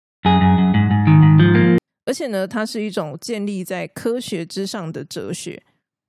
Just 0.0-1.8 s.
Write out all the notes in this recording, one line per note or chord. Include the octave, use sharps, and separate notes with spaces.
F#2 G#4
F#2
F#2
G#2
G#2
D#3
G#2
F3
A#3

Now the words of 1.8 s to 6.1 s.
而且呢，它是一种建立在科学之上的哲学。